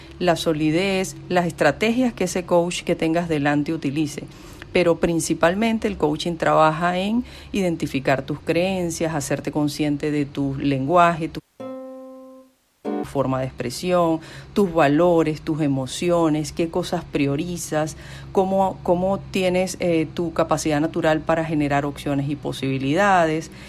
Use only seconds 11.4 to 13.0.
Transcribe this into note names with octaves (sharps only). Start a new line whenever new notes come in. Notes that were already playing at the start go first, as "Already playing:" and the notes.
C4
G#3 A#3 D4 D#4 F#4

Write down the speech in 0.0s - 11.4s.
la solidez, las estrategias que ese coach que tengas delante utilice pero principalmente el coaching trabaja en identificar tus creencias, hacerte consciente de tu lenguaje, tu